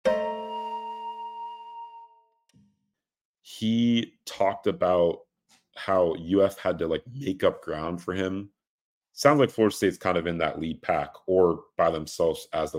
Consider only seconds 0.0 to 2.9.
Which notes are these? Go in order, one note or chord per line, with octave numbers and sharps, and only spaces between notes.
A3 C5 D#5 A#5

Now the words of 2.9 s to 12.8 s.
he talked about how UF had to like make up ground for him. Sounds like Florida State's kind of in that lead pack or by themselves as the